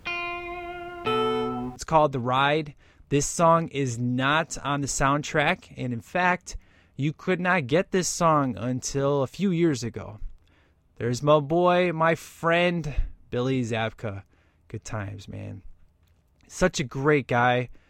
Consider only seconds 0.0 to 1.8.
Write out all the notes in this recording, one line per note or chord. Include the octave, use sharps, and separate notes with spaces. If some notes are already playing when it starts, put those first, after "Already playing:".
F4
B2 A4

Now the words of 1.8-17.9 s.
It's called The Ride. This song is not on the soundtrack, and in fact, you could not get this song until a few years ago. There's my boy, my friend, Billy Zabka. Good times, man. Such a great guy.